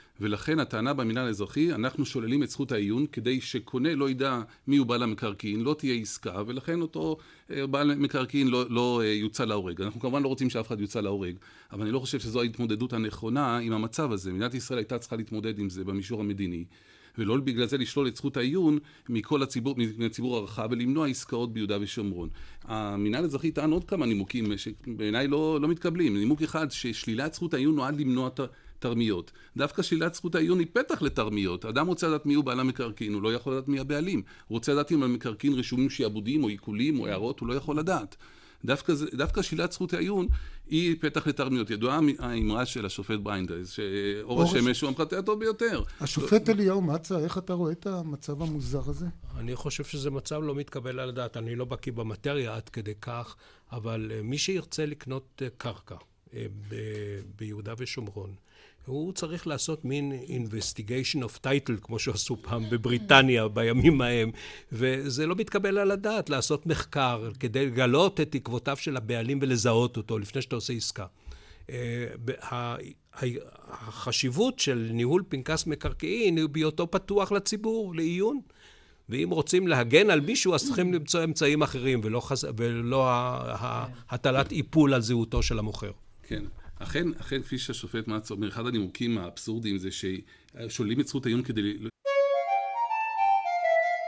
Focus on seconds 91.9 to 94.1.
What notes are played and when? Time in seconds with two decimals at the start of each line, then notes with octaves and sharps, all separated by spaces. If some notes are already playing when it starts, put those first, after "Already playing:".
92.05 C#5
92.33 F5
92.47 G5
92.75 A#5
92.89 A5
93.17 G5
93.44 F5
93.63 E5
93.82 F5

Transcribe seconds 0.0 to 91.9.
ולכן הטענה במינהל האזרחי, אנחנו שוללים את זכות העיון כדי שקונה לא ידע מי הוא בעל המקרקעין, לא תהיה עסקה, ולכן אותו אה, בעל מקרקעין לא, לא אה, יוצא להורג. אנחנו כמובן לא רוצים שאף אחד יוצא להורג, אבל אני לא חושב שזו ההתמודדות הנכונה עם המצב הזה. מדינת ישראל הייתה צריכה להתמודד עם זה במישור המדיני. ולא בגלל זה לשלול את זכות העיון מכל הציבור, מהציבור הרחב ולמנוע עסקאות ביהודה ושומרון. המינהל האזרחי טען עוד כמה נימוקים שבעיניי לא, לא מתקבלים. נימוק אחד, ששלילת זכות העיון נועד למנוע תרמיות. דווקא שלילת זכות העיון היא פתח לתרמיות. אדם רוצה לדעת מי הוא בעל המקרקעין, הוא לא יכול לדעת מי הבעלים. הוא רוצה לדעת אם המקרקעין רשומים שעבודים או עיקולים או הערות, הוא לא יכול לדעת. דווקא, דווקא שלילת זכות העיון היא פתח לתרמיות. ידועה האמרה של השופט ברנדייס, שאור השמש הוא המחטא הטוב ביותר. השופט אליהו מצה, איך אתה רואה את המצב המוזר הזה? אני חושב שזה מצב לא מתקבל על הדעת. אני לא בקיא במטריה עד כדי כך, אבל אה, מי שירצה לקנות אה, קרקע ביהודה ושומרון, הוא צריך לעשות מין investigation of title, כמו שעשו פעם בבריטניה בימים ההם, וזה לא מתקבל על הדעת לעשות מחקר כדי לגלות את עקבותיו של הבעלים ולזהות אותו לפני שאתה עושה עסקה. אה, החשיבות של ניהול פנקס מקרקעין היא בהיותו פתוח לציבור, לעיון. ואם רוצים להגן על מישהו, אז צריכים למצוא אמצעים אחרים, ולא, חז... ולא הטלת איפול על זהותו של המוכר. כן. אכן, אכן, כפי שהשופט מצ אומר, אחד הנימוקים האבסורדיים זה ששוללים את זכות העיון כדי